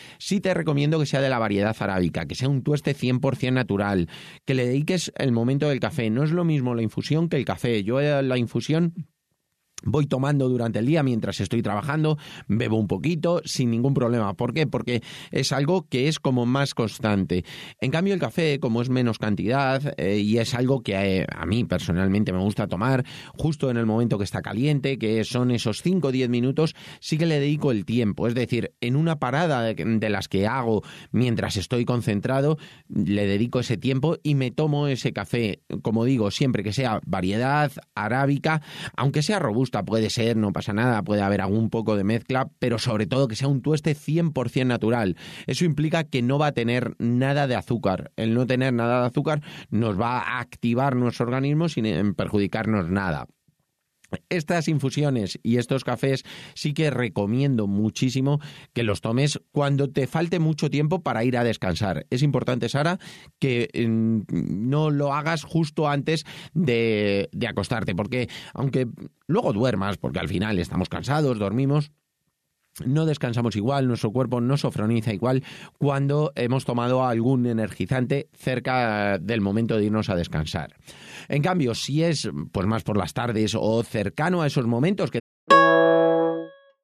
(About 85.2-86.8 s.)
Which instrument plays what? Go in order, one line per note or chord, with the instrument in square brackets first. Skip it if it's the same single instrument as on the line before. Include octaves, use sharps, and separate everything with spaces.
[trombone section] E3 [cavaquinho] C#5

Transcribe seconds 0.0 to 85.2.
Sí te recomiendo que sea de la variedad arábica, que sea un tueste 100% natural, que le dediques el momento del café. No es lo mismo la infusión que el café. Yo eh, la infusión voy tomando durante el día mientras estoy trabajando, bebo un poquito sin ningún problema. ¿Por qué? Porque es algo que es como más constante. En cambio el café, como es menos cantidad eh, y es algo que eh, a, mí personalmente me gusta tomar justo en el momento que está caliente, que son esos 5 o 10 minutos, sí que le dedico el tiempo. Es decir, en una parada de las que hago mientras estoy concentrado, le dedico ese tiempo y me tomo ese café, como digo, siempre que sea variedad arábica, aunque sea robusto puede ser, no pasa nada, puede haber algún poco de mezcla, pero sobre todo que sea un tueste 100% natural. Eso implica que no va a tener nada de azúcar. El no tener nada de azúcar nos va a activar nuestro organismo sin perjudicarnos nada. Estas infusiones y estos cafés sí que recomiendo muchísimo que los tomes cuando te falte mucho tiempo para ir a descansar. Es importante, Sara, que mm, no lo hagas justo antes de, de acostarte, porque aunque luego duermas, porque al final estamos cansados, dormimos, no descansamos igual, nuestro cuerpo no sofroniza igual cuando hemos tomado algún energizante cerca del momento de irnos a descansar. En cambio, si es pues más por las tardes o cercano a esos momentos que